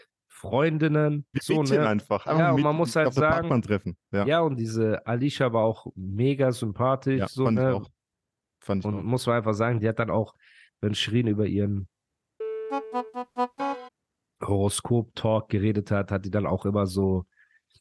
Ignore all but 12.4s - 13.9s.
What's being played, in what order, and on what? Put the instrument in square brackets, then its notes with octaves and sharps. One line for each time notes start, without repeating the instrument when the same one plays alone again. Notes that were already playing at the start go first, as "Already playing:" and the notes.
Already playing: [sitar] A3 A4
[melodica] C#4
B3
B3
B3
[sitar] B3 B4 [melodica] C#4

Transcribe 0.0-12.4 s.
Freundinnen. Wie so, ne? einfach. Ja, und man muss halt sagen, treffen. Ja, Ja. und diese Alicia war auch mega sympathisch. ja so, fand ne? ich auch. Fand ich Und auch. muss man einfach sagen, die hat dann auch, wenn Shirin über ihren